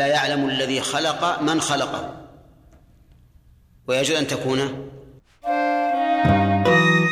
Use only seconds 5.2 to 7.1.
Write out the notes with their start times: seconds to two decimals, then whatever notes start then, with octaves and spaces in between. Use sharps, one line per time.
5.45 D4 C5 F5
5.93 C#4 D#4
6.25 D2 G2
6.65 E3 F#3 B4 D#6 A#6